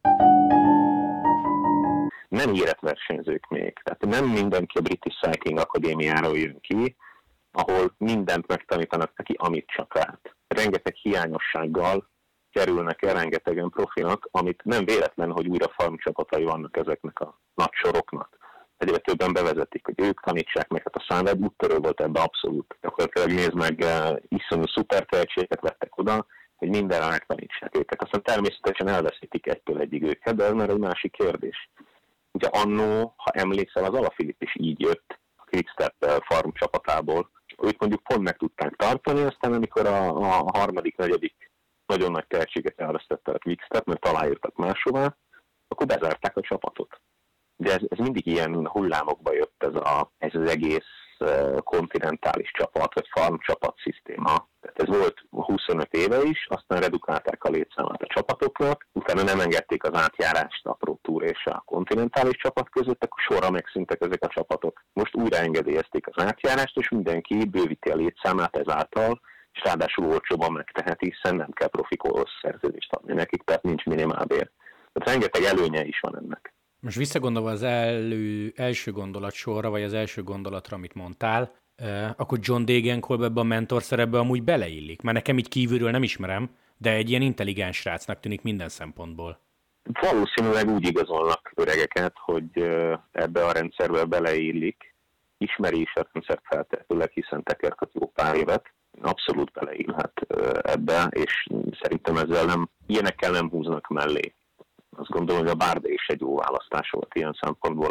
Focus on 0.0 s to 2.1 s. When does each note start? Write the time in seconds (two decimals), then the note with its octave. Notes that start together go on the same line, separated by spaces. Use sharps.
0.05 G5
0.20 F#5
0.50 G#5
0.64 A5
1.25 A#5
1.45 B5
1.64 A#5
1.83 G#5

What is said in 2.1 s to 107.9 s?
nem érett versenyzők még. Tehát nem mindenki a British Cycling Akadémiára jön ki, ahol mindent megtanítanak neki, amit csak lehet. Rengeteg hiányossággal kerülnek el rengetegen profinak, amit nem véletlen, hogy újra farm csapatai vannak ezeknek a nagy soroknak. Egyre többen bevezetik, hogy ők tanítsák meg, hát a Sunweb úttörő volt ebbe abszolút. Gyakorlatilag nézd meg, uh, iszonyú szuper tehetséget vettek oda, hogy mindenre megtanítsák őket. Aztán természetesen elveszítik egytől egyig őket, de ez már egy másik kérdés. Ugye annó, ha emlékszel, az Alafilip is így jött a Quickstep eh, farm csapatából. Ők mondjuk pont meg tudták tartani, aztán amikor a, a harmadik, negyedik nagyon nagy tehetséget elvesztette a Quickstep, mert aláírtak máshová, akkor bezárták a csapatot. De ez, ez mindig ilyen hullámokba jött ez, a, ez az egész kontinentális csapat, vagy farm csapat szisztéma. Tehát ez volt 25 éve is, aztán redukálták a létszámát a csapatoknak, utána nem engedték az átjárást a Pro Tour és a kontinentális csapat között, akkor sorra megszűntek ezek a csapatok. Most újra engedélyezték az átjárást, és mindenki bővíti a létszámát ezáltal, és ráadásul olcsóban megteheti, hiszen nem kell profikolhoz szerződést adni nekik, tehát nincs minimálbér. Tehát rengeteg előnye is van ennek. Most visszagondolva az elő, első gondolat sorra, vagy az első gondolatra, amit mondtál, akkor John Degenkolb ebbe a mentor szerepbe amúgy beleillik. Mert nekem így kívülről nem ismerem, de egy ilyen intelligens srácnak tűnik minden szempontból. Valószínűleg úgy igazolnak öregeket, hogy ebbe a rendszerbe beleillik. Ismeri is a rendszert feltétlenül, hiszen tekerket jó pár évet. Abszolút beleillhet ebbe, és szerintem ezzel nem, ilyenekkel nem húznak mellé azt gondolom, hogy a Bárde is egy jó választás volt ilyen szempontból.